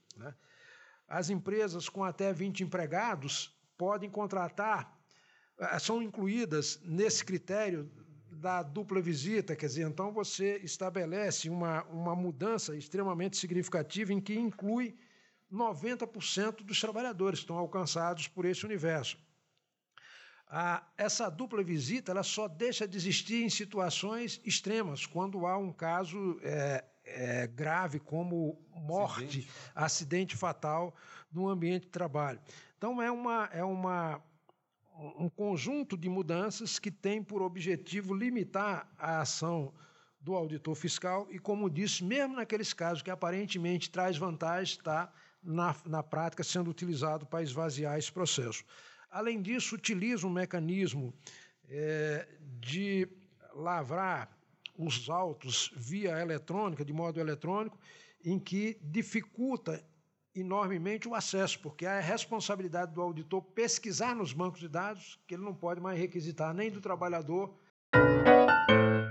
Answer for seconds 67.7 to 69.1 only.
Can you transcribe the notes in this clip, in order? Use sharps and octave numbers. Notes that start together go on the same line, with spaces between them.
B1 F#2 D3 B4 F6 A#6
B3 D4 B4 C#5 D#5 F#5
A5 F6 F#6
A2 C5 C#7 G7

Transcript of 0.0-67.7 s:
Né? As empresas com até 20 empregados podem contratar, eh, são incluídas nesse critério da dupla visita, quer dizer, então você estabelece uma, uma mudança extremamente significativa em que inclui 90% dos trabalhadores que estão alcançados por esse universo. Ah, essa dupla visita ela só deixa de existir em situações extremas, quando há um caso é, é, grave como morte, acidente. acidente fatal no ambiente de trabalho. Então é uma, é uma um conjunto de mudanças que tem por objetivo limitar a ação do auditor fiscal e, como disse, mesmo naqueles casos que aparentemente traz vantagem, está na, na prática sendo utilizado para esvaziar esse processo. Além disso, utiliza um mecanismo é, de lavrar os autos via eletrônica, de modo eletrônico, em que dificulta enormemente o acesso, porque é a responsabilidade do auditor pesquisar nos bancos de dados, que ele não pode mais requisitar nem do trabalhador,